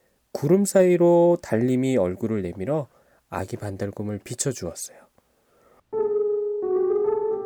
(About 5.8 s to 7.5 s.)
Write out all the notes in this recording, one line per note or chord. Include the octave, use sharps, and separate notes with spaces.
A4
G#4
F#4
G4
G#4
A4
G4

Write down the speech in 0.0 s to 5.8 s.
구름 사이로 달님이 얼굴을 내밀어 아기 반달곰을 비춰주었어요.